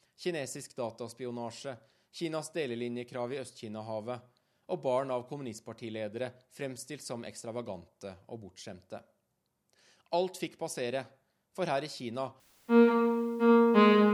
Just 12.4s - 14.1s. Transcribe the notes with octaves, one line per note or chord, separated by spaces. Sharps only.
A#3
A#3
G#3